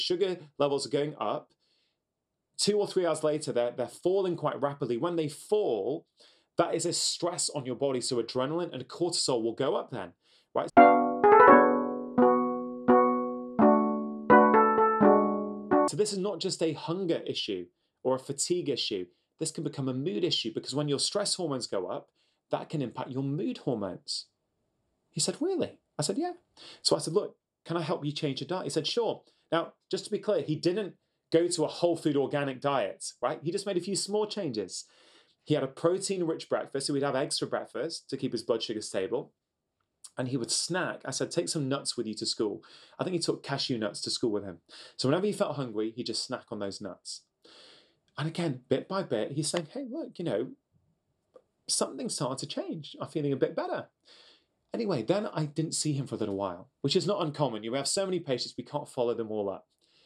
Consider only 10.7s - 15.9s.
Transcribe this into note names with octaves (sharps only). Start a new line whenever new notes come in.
B3 D4 F#4 F5
G#4
A4
B4
B3 D4 F#4 C#5
B3 F#4
B3 F#4
A3 D4 F#4
A3 D4 F#4 B4
A4
A4
G#3 D4 F#4
D4 F#4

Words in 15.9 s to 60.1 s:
So this is not just a hunger issue or a fatigue issue this can become a mood issue because when your stress hormones go up, that can impact your mood hormones. He said, Really? I said, Yeah. So I said, Look, can I help you change your diet? He said, Sure. Now, just to be clear, he didn't go to a whole food organic diet, right? He just made a few small changes. He had a protein rich breakfast, so he'd have eggs for breakfast to keep his blood sugar stable. And he would snack. I said, take some nuts with you to school. I think he took cashew nuts to school with him. So whenever he felt hungry, he'd just snack on those nuts. And again, bit by bit, he's saying, hey, look, you know, something's starting to change. I'm feeling a bit better. Anyway, then I didn't see him for a little while, which is not uncommon. You have so many patients, we can't follow them all up.